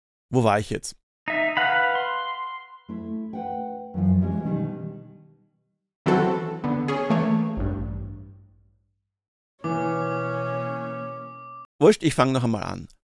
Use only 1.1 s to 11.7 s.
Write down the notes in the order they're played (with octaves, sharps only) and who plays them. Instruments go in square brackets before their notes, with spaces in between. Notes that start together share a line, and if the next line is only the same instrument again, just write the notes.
[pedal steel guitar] D#4 E5
B4 F5 F#5 B5
C6
[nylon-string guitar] A3 E4
B4 F#5 G5
F#2 E3 F3
E3 G3 G#3 C#4
B2 D#3 G3
[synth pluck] D#3 E3 F#3 C4 F#4 A4
D3 B3
C#4 G#4
E3 A3 A#3 C#5
A1 G2
[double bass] B2 A#3 [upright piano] E3 [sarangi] C#4 [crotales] D6